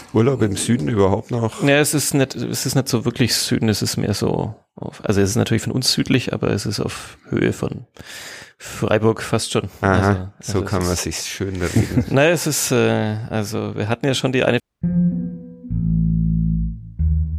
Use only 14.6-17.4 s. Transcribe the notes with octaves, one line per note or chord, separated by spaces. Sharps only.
F3
B3
A1
D#2